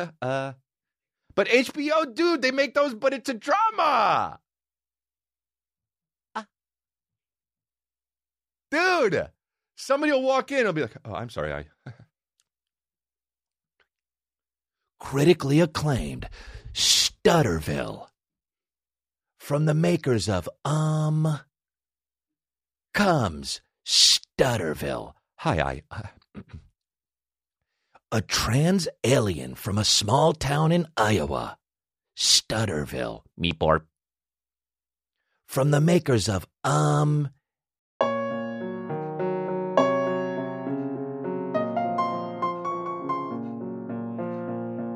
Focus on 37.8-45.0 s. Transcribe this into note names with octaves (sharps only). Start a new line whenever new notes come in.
A#2 C#5
A#2
F#3
D#3
F#3
F#3
C3 C#5
F#3
C3
C#3
C#3
F#3
A#2 D#5
F5
F3
C6
F3
F3 C6
C#6
F3
C#6
C#3
C6
A#2
F#3
A#2
F3
A#2
A#2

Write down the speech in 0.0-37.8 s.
"Uh," but HBO, dude, they make those, but it's a drama. Ah. Dude, somebody will walk in I'll be like, "Oh, I'm sorry, I." critically acclaimed Stutterville from the makers of Um comes Stutterville. Hi, I. a trans alien from a small town in Iowa, Stutterville. Meatborp. From the makers of Um